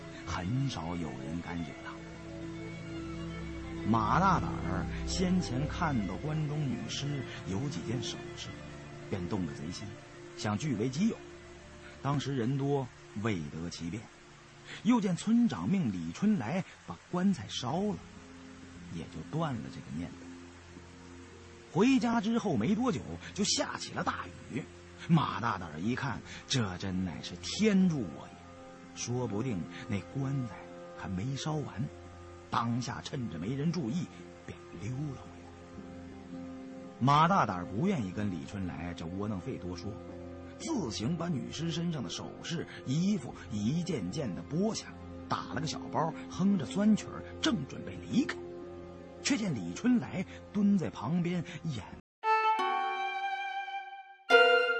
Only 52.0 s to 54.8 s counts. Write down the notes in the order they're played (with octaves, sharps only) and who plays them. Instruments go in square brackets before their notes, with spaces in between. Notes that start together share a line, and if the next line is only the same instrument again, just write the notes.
[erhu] A4
[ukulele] F#4 [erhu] G5
[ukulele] A#4 B4 F5 [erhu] F6